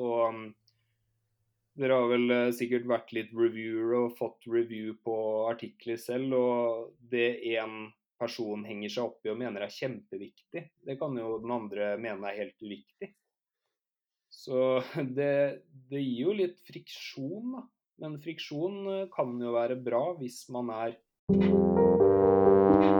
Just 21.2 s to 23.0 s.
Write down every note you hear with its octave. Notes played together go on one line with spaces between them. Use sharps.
F2 G3
G4
A#4
G2 G4
A#4
G4
D#4